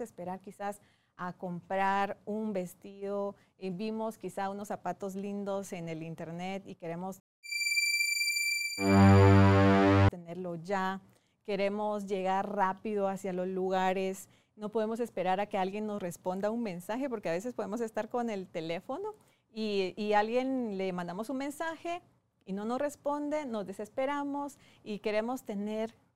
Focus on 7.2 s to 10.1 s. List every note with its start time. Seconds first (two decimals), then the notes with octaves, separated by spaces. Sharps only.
7.43 D7
8.77 G2